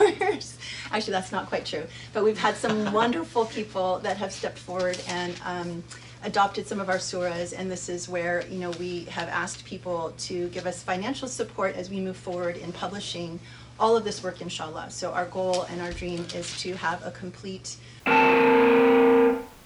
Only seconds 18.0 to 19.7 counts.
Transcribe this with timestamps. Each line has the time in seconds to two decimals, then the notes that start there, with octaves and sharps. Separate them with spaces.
18.07 C4 A#4 B4 G5 A5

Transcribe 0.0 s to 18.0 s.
yours. Actually, that's not quite true, but we've had some wonderful people that have stepped forward and um, adopted some of our surahs, and this is where you know we have asked people to give us financial support as we move forward in publishing all of this work, inshallah. So our goal and our dream is to have a complete